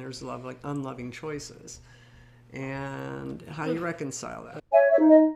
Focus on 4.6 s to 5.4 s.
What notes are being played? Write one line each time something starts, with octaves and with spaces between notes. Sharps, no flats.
C#5 E5 G#5
C#5 E5
D#4
D#5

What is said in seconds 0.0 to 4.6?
There's loving, unloving choices. And how do you reconcile that uh.